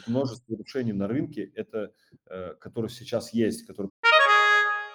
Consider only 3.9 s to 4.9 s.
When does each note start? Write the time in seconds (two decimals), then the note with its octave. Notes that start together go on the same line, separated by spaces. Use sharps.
4.04 A#4
4.11 D#5
4.19 C#5
4.27 G#4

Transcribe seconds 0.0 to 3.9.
вот множество решений на рынке, это, э, которые сейчас есть, которые